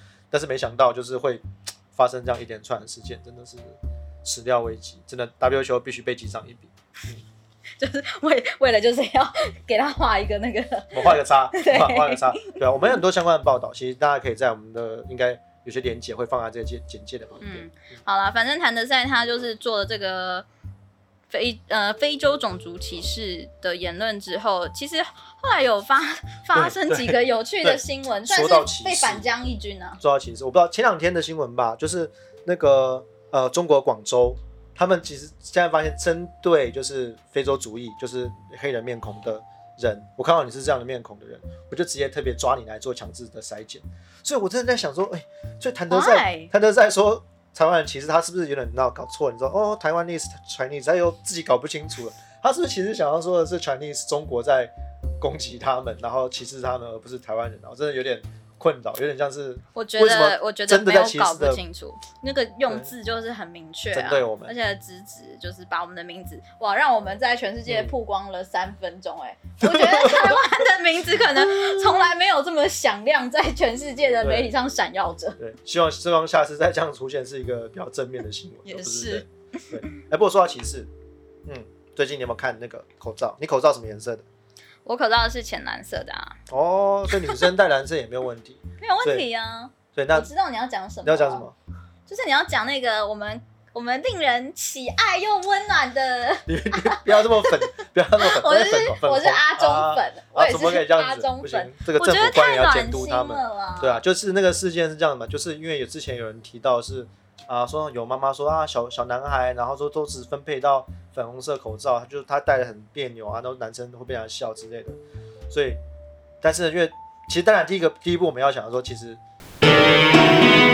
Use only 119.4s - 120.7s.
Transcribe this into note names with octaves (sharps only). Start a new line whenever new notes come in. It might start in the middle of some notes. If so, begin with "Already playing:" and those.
D#3 A4 B4 D5
E4 F#4 E5
G#3 B3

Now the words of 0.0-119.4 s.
但是没想到就是会发生这样一连串的事件，真的是 始料未及，真的 WHO 必须被记上一笔。嗯就是为为了就是要给他画一个那个我画一个叉， 对画画个叉。对啊，我们有很多相关的报道，其实大家可以在我们的应该有些连接会放在这些简简介的旁边。嗯，好了，反正谭德赛他就是做了这个非呃非洲种族歧视的言论之后，其实后来有发发生几个有趣的新闻，算是被反将一军啊。说到歧视，我不知道前两天的新闻吧，就是那个呃中国广州，他们其实现在发现针对就是非洲族裔，就是黑人面孔的人，我看到你是这样的面孔的人，我就直接特别抓你来做强制的筛检。所以我真的在想说，哎、所以谭德赛？谭德赛说台湾人其实他是不是有点闹搞错？你说哦，台湾历史 Chinese，他又自己搞不清楚了，他是不是其实想要说的是 Chinese 中国在 攻击他们，然后歧视他们，而不是台湾人？然后真的有点困扰，有点像是我觉得，我觉得真的没有搞不清楚，那个用字就是很明确啊，针对我们而且直指就是把我们的名字，哇，让我们在全世界嗯曝光了三分钟、哎、我觉得 台湾的名字可能从来没有这么响亮，在全世界的媒体上闪耀着。对，希望希望下次再这样出现是一个比较正面的新闻，也是对。对，哎，不过说到歧视，嗯，最近你有没有看那个口罩？你口罩什么颜色的？我口罩是浅蓝色的啊，哦，所以女生戴蓝色也没有问题。没有问题啊。那我知道你要讲什么，你要讲什？么？就是你要讲那个我们我们令人喜爱又温暖的，你你不要这么粉，不要那么粉，我是我是阿中粉，我啊，也是阿中粉行。，这个我觉得政府官员要太暖心监督他们。对啊，就是那个事件是这样的嘛，就是因为有之前有人提到是啊，说有妈妈说啊，小小男孩，然后说都只分配到粉红色口罩，就是他戴的很别扭啊，然后男生会被人笑之类的，所以，但是因为其实当然第一个第一步我们要想说，其实